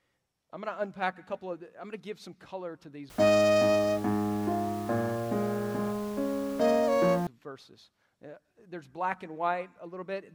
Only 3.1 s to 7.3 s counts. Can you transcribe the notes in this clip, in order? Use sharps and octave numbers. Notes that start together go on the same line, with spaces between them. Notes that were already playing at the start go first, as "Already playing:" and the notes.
G#2 D#5
G#2
G#2
F4
A#2
G#3
G#3
C#4
A#3 D#5
C#5
F3